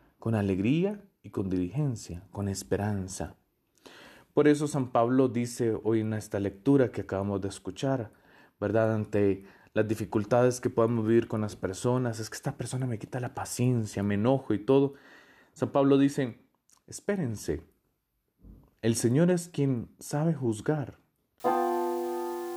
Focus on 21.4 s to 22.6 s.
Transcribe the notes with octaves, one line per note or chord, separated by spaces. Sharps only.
B3 F4 G5 A5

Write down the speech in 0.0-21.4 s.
con alegría y con diligencia, con esperanza. Por eso San Pablo dice hoy en esta lectura que acabamos de escuchar, ¿verdad? Ante las dificultades que podemos vivir con las personas, es que esta persona me quita la paciencia, me enojo y todo. San Pablo dice, espérense, el Señor es quien sabe juzgar.